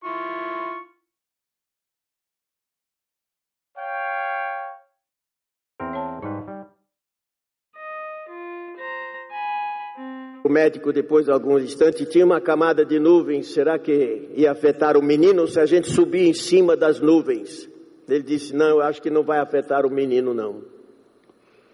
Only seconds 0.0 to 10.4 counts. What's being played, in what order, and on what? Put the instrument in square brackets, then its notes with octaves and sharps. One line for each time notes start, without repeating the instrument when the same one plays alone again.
[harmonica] E4 F4 C#6
[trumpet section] C#5 F5 G5
[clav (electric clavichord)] E2 C4 A#4
[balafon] C#5 A5
[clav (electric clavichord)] G#2 G3 B4 [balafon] D#4
[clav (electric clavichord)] G3
[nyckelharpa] D#5
F4
C5 A#5
G#5 B5
C4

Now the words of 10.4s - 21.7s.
o médico depois de alguns instantes, tinha uma camada de nuvens, será que ia afetar o menino se a gente subir em cima das nuvens? Ele disse, não, eu acho que não vai afetar o menino não.